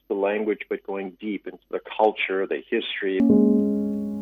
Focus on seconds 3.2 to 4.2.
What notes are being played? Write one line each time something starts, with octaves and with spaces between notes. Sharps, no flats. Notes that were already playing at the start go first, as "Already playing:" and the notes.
Already playing: A#3 C#4
G#3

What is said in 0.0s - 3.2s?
the language, but going deep into the culture, the history,